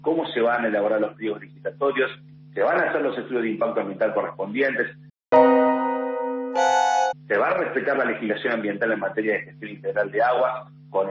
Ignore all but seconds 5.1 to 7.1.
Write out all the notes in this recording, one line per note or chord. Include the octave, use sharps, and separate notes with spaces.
C4 B4 C5 D#5 G5 A#5
C5 F5 F#5 G#5 A5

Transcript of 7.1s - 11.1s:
¿Se va a respetar la legislación ambiental en materia de gestión integral de agua con